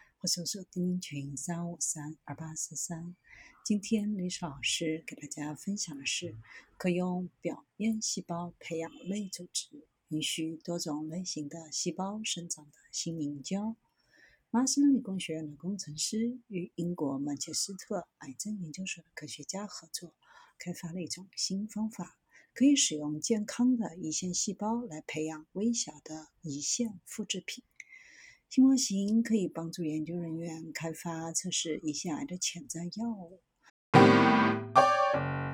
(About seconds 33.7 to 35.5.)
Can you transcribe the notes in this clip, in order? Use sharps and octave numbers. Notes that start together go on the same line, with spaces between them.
A2 D#3 G3 B3 C4 G4
C#5 D5 G5 D6
F#1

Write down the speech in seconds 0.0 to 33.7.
或搜索钉钉群三五三二八四三。今天历史老师给大家分享的是，可用表面细胞培养类组织，允许多种类型的细胞生长的新凝胶。麻省理工学院的工程师与英国曼彻斯特癌症研究所的科学家合作，开发了一种新方法，可以使用健康的胰腺细胞来培养微小的胰腺复制品。新模型可以帮助研究人员开发测试胰腺癌的潜在药物，